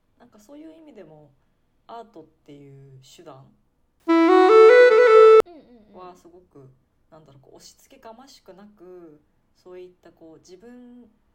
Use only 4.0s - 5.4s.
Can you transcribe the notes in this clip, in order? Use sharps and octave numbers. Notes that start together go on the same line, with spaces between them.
E4
F#4
A4
B4
A4
B4
A4